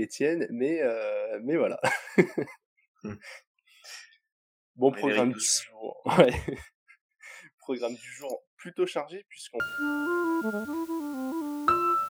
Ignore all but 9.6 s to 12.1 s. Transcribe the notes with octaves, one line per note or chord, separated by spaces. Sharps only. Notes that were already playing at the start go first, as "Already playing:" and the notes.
Already playing: F6
D4
F4
E4
A3
G#3
A3
D4
E4
E4
D4
C4
E4
D4
F4 E6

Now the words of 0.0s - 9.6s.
les tiennes, mais mais voilà. Hmm. Bon programme du jour. Ouais programme du jour plutôt chargé, puisqu'en